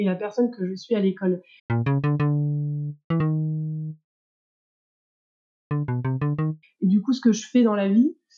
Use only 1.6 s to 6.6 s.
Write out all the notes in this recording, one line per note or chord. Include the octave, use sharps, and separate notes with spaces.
A#2
C#3
D3
D3
E3
D#3
D3
B2
C3
D3
D#3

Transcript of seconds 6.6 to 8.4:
Et du coup, ce que je fais dans la vie,